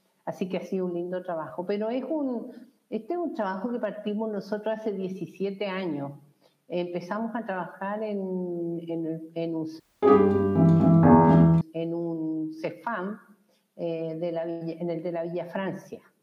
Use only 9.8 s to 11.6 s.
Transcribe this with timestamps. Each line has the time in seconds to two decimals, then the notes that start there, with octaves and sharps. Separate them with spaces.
10.02 G#4
10.07 G2 G4
10.31 G2
10.55 E3
10.80 E3
11.03 E2
11.27 E3